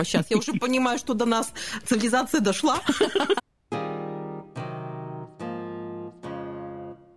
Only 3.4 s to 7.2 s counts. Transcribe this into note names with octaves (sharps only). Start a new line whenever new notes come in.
D#3 G3 C4 F4 G#4
C3 D#3 F#3
G#2 F3 A#3
F2 C#3 F3 G#3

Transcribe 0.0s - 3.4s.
А сейчас я уже понимаю, что до нас цивилизация дошла.